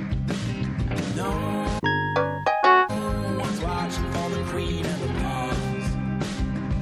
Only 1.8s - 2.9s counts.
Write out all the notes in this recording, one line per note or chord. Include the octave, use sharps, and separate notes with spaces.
G1 A#5 G#6
C#4 B4 D5
D#5 G5 G#5
F#3 A3 C#4 F#4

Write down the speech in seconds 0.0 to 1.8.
No